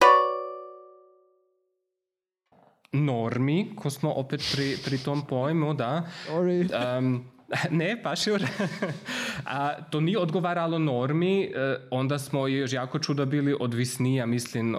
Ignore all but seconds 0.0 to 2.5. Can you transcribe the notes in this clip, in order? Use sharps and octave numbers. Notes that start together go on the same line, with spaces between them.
F#4 B4 C#5 D5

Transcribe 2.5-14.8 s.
normi, ko smo opet pri, pri tom pojmu, da. Um, ne, pa šur. A to ni odgovaralo normi, e, onda smo još jako čudo bili odvisni, ja mislim,